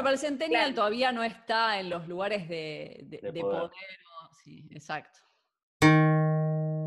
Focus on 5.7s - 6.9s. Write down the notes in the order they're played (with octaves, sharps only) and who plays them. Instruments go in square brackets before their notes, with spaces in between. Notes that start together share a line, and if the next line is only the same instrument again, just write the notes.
[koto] D#3